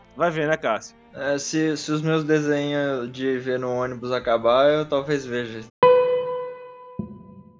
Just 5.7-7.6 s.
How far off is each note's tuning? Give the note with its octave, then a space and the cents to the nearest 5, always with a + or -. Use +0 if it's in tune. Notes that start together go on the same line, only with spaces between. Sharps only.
B4 +20